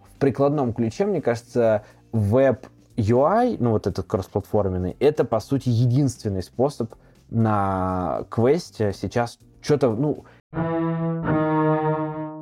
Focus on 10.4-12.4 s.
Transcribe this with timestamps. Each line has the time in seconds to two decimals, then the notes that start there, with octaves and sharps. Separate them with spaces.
10.54 E3
11.24 D#3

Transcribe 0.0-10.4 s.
в прикладном ключе, мне кажется, Web UI, ну, вот этот кроссплатформенный, это, по сути, единственный способ на квесте сейчас что-то, ну,